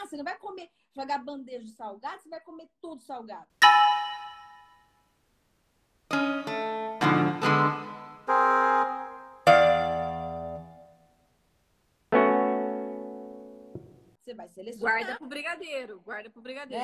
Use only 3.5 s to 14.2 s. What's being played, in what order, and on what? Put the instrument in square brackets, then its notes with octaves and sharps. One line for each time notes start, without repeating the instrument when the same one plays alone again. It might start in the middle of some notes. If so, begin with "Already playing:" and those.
[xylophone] G#5 B5 E6 A6 A#6
[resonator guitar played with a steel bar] C#4 D#5
A3
G#2 B2 D3 F3
D3 G#3 B3 A4
[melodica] C4 G#4 A#4 C5
[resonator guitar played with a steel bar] E2 D5 F5
[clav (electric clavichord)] A3 B3 C#4 F#4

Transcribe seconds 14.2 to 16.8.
Você vai selecionar. Guarda pro brigadeiro, guarda pro brigadeiro.